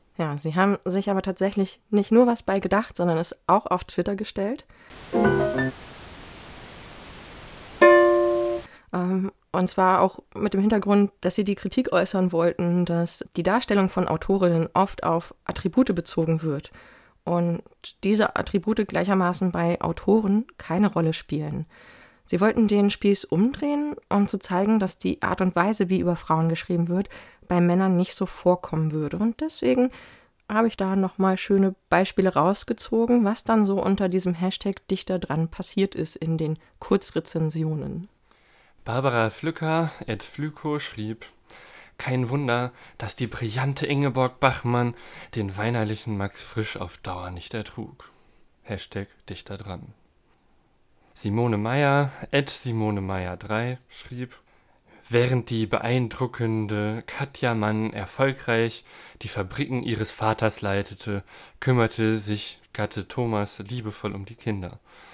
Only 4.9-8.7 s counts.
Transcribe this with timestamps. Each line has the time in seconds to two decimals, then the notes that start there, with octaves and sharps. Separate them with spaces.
5.13 G#3 A#3 F4 C5
5.24 C#2 G4 F#6
5.40 D#5
5.54 C3 A6
7.81 F4 D5